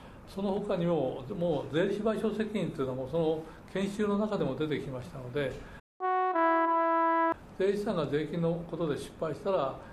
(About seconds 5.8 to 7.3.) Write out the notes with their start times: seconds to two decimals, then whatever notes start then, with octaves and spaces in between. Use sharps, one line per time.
6.02 F#4
6.34 E4
6.67 E4